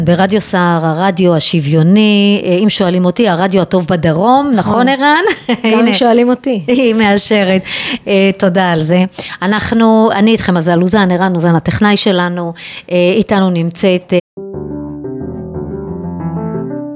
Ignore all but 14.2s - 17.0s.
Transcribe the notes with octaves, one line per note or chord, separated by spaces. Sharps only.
G3
D2
D4
D3
C3
E1
E1
D2
G3
F2
F2
E3
A3
C3
D4